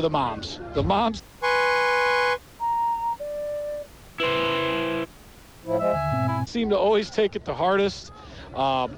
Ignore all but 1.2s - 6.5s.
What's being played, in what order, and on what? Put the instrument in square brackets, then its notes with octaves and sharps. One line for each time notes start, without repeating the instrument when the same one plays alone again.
[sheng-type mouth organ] B4 G#5 C6 C#6
[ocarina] A#5
D5
[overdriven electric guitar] E4 C5 [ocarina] B4
[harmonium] A2 F3 E4
[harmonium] F3 G#3 [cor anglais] E5
[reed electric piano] D#2 D3 [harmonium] G#5
[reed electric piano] G#2 B2 C4
[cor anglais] E4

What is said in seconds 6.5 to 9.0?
seem to always take it the hardest. Um,